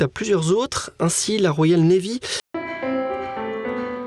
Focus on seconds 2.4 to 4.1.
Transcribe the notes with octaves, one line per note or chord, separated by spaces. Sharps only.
E4
C4
G4
A3
B3